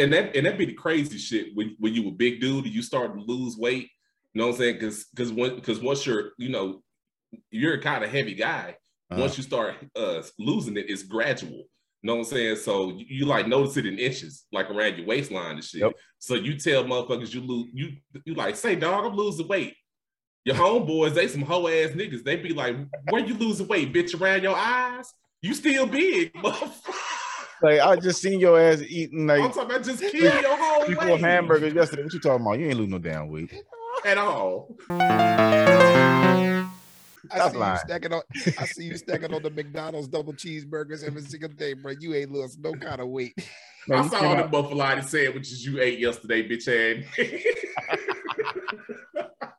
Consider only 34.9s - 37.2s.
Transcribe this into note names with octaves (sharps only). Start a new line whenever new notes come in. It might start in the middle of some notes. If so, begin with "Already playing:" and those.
Already playing: F3
F#5
A2
F5
A2 E5
D#5
F3 C#5
C5
C3
F#3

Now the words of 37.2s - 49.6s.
I Stop see lying. you stacking on. I see you stacking on the McDonald's double cheeseburgers every single day, bro. You ain't lost no kind of weight. Man, I you saw came the out- buffalo sandwiches you ate yesterday, bitch ass.